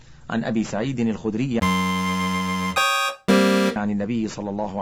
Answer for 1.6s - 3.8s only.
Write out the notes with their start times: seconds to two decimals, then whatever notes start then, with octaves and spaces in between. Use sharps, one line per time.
1.61 F#2 C6
2.76 C#5 G5 D#6
3.28 G3 A#3 C4